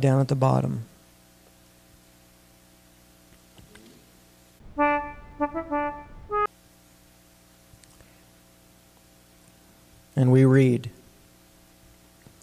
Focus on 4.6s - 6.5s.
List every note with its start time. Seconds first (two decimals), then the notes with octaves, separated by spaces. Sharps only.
4.77 D4
5.39 D4
5.54 E4
5.69 D4
6.30 G#4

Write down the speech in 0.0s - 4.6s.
down at the bottom.